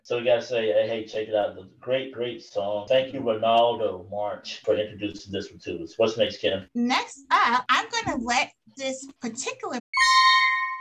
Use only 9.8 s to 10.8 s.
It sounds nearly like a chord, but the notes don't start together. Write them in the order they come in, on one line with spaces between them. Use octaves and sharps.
C#7 C6 A#6